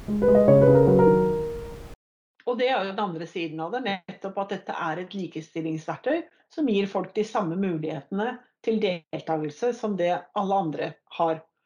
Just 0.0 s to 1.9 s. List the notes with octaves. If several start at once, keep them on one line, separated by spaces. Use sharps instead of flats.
G#3
B4
G#3
D#5
C#3 C#5
B4
C#3
A#4
F#3 B4
A#4
D#3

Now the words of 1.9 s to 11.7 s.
Og det er jo den andre siden av det, nettopp at dette er et likestillingsverktøy som gir folk de samme mulighetene til deltakelse som det alle andre har